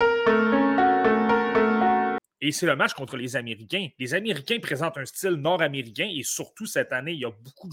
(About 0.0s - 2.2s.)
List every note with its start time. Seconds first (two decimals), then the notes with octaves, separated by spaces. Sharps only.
0.01 A#4
0.26 A3
0.52 C#4
0.78 F#4
1.04 A3
1.29 A#4
1.55 A3
1.81 F#4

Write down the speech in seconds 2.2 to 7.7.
et c'est le match contre les Américains. Les Américains présentent un style nord-américain et surtout cette année, il y a beaucoup de